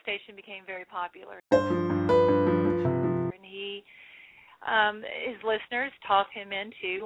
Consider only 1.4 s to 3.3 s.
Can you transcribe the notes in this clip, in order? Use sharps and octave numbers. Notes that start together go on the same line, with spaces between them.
G2 C5
F3
G2
G2 B4
G2
F3
F3
C3
F3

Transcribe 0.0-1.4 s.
station became very popular